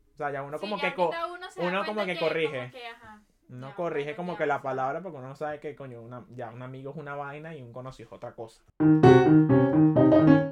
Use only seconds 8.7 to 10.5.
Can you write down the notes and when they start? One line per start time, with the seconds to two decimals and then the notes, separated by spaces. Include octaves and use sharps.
8.80 D#3
9.03 C3 F#4
9.26 D#3
9.49 C3 C#4
9.73 D#3
9.95 C3 D#4
10.12 D#4
10.19 D#3
10.27 C#4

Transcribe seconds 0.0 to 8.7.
O sea, ya uno Sí, como ya que... uno, se uno como que corrige. como que, ajá, No ya, corrige como que la palabra porque uno no sabe que, coño, una, ya un amigo es una vaina y un conocido es otra cosa.